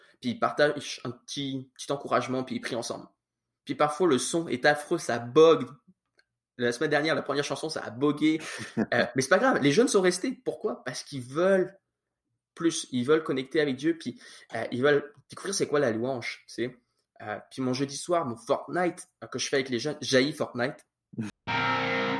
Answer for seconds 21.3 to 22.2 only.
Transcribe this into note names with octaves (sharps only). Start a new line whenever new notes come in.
C4 A#4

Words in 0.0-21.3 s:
puis ils partagent un petit, petit encouragement, puis ils prient ensemble. Puis parfois le son est affreux, ça bug. La semaine dernière, la première chanson, ça a bogué. Euh, mais c'est pas grave, les jeunes sont restés. Pourquoi? Parce qu'ils veulent plus, ils veulent connecter avec Dieu, puis euh, ils veulent découvrir c'est quoi la louange, tu sais. Euh, puis mon jeudi soir, mon Fortnite que je fais avec les jeunes, jaillit Fortnite.